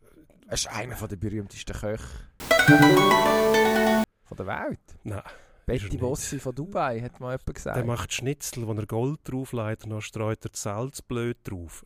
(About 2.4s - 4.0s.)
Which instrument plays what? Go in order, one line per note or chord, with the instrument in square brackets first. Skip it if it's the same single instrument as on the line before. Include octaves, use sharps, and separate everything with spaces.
[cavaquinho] E5
F#5
[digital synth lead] D3 [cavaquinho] G5
[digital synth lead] D3 [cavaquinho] B5
[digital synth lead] F#3
[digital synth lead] G3 [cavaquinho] C#6
[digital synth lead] A3 [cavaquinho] B5
[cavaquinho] D5
A4
F#4
F#4
F#4